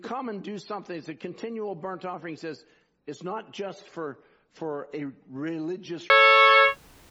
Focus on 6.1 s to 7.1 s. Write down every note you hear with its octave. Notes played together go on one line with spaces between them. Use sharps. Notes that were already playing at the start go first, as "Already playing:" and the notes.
Already playing: A4 C#5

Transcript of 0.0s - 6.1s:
come and do something, it's a continual burnt offering, he says, it's not just for, for a religious